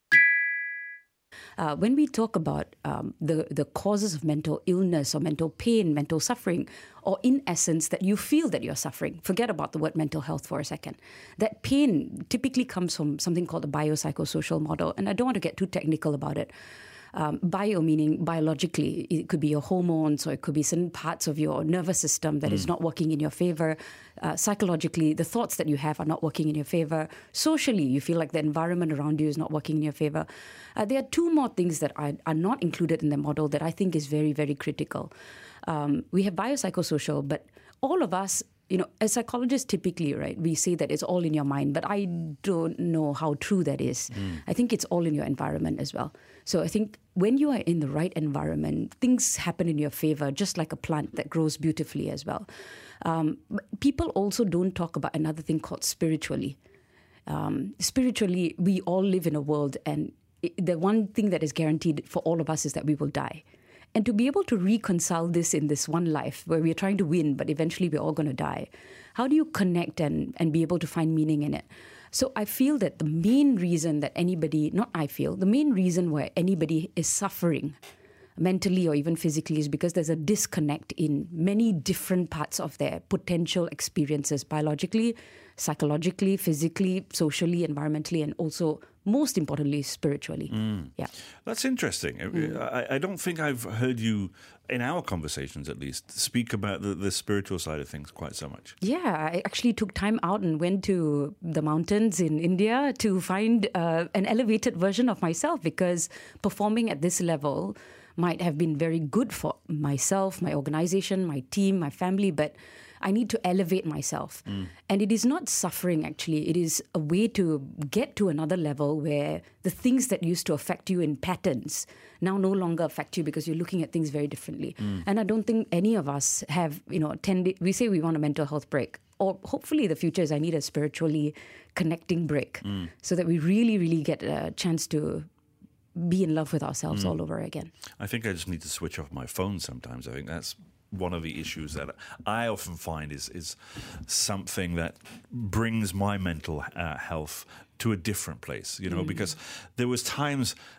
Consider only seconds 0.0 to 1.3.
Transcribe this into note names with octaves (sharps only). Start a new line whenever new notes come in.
G#6 B6 D7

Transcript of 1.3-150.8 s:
Uh, when we talk about um, the the causes of mental illness or mental pain, mental suffering, or in essence that you feel that you're suffering, forget about the word mental health for a second. That pain typically comes from something called the biopsychosocial model, and I don't want to get too technical about it um, bio meaning biologically. It could be your hormones or it could be certain parts of your nervous system that mm. is not working in your favor. Uh, psychologically, the thoughts that you have are not working in your favor. Socially, you feel like the environment around you is not working in your favor. Uh, there are two more things that are, are not included in the model that I think is very, very critical. Um, we have biopsychosocial, but all of us you know, as psychologists typically, right, we say that it's all in your mind, but I don't know how true that is. Mm. I think it's all in your environment as well. So I think when you are in the right environment, things happen in your favor, just like a plant that grows beautifully as well. Um, people also don't talk about another thing called spiritually. Um, spiritually, we all live in a world, and the one thing that is guaranteed for all of us is that we will die. And to be able to reconcile this in this one life where we're trying to win, but eventually we're all going to die, how do you connect and, and be able to find meaning in it? So I feel that the main reason that anybody, not I feel, the main reason why anybody is suffering mentally or even physically is because there's a disconnect in many different parts of their potential experiences biologically, psychologically, physically, socially, environmentally, and also most importantly, spiritually. Mm. Yeah. That's interesting. Mm. I, I, don't think I've heard you, in our conversations at least, speak about the, the, spiritual side of things quite so much. Yeah, I actually took time out and went to the mountains in India to find uh, an elevated version of myself because performing at this level might have been very good for myself, my organization, my team, my family, but I need to elevate myself. Mm. And it is not suffering, actually. It is a way to get to another level where the things that used to affect you in patterns now no longer affect you because you're looking at things very differently. Mm. And I don't think any of us have, you know, tended, we say we want a mental health break. Or hopefully the future is I need a spiritually connecting break mm. so that we really, really get a chance to be in love with ourselves mm. all over again. I think I just need to switch off my phone sometimes. I think that's one of the issues that I often find is is something that brings my mental uh, health to a different place. You know, mm. because there was times